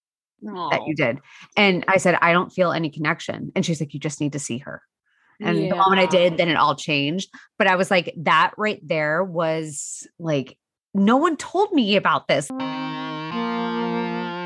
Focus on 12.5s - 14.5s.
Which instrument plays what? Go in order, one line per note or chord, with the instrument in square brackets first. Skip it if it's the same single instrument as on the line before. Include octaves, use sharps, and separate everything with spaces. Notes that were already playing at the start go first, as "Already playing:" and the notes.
Already playing: [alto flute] C4
[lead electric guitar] D#3
[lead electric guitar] F3 [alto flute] A#3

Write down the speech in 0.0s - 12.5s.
Aww. that you did. And I said, I don't feel any connection. And she's like, you just need to see her. And yeah. the moment I did, then it all changed. But I was like, that right there was like no one told me about this.